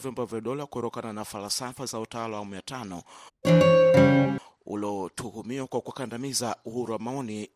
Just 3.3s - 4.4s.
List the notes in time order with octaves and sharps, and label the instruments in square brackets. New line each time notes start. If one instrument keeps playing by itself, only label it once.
[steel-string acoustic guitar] E3 D4 C#5 [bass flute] C5
[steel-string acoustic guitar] C#5
C#3 G3
[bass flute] C#4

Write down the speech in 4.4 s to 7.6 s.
uliotuhumiwa kwa kukandamiza uhuru wa maoni